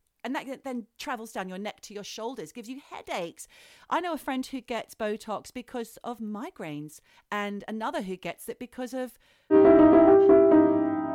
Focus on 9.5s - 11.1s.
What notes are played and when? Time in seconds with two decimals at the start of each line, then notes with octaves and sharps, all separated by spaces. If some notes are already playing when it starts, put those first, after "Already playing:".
Already playing: D#4 G4
9.65 E4
9.79 D#4
9.93 E4
10.07 G4
10.29 E4
10.51 D#4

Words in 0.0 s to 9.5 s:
and that then travels down your neck to your shoulders, gives you headaches. I know a friend who gets Botox because of migraines, and another who gets it because of